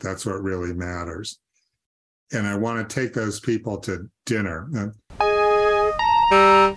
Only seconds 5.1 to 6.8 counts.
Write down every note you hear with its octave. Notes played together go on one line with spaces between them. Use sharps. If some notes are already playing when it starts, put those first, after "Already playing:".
G#4 D#5 G#5
A5 A#5
G3 E6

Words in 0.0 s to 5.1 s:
That's what really matters. And I want to take those people to dinner. In